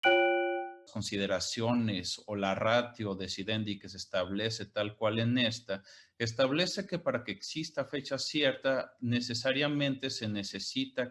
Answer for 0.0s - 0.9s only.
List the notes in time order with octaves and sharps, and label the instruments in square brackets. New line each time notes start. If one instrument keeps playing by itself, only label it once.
[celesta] F4 C#5 G5 F#6 D7 F#7